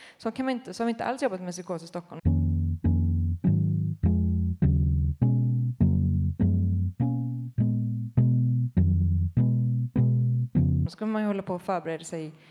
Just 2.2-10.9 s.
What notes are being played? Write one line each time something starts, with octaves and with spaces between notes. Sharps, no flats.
F2 D#3 A#3 C#4
F2 D#3 A#3 C#4
G#2 D#3 F#3 C#4
F2 F3 G#3
D#2 C#3 F#3
B2 G#3 C#4
F2 C#3 F#3 A#3
F#2 F3 G#3 B3
B2 A#3 C#4
A#2 G#3 B3
B2 G#3 B3
F2 D#3 F#3
B2 G#3 B3
B2 G#3 B3
F2 C#3 F3 B3